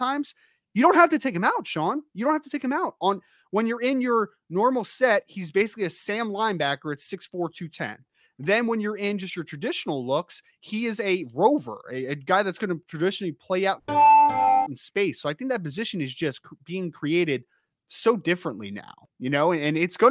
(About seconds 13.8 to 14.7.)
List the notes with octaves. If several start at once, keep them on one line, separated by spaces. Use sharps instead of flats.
D4
C4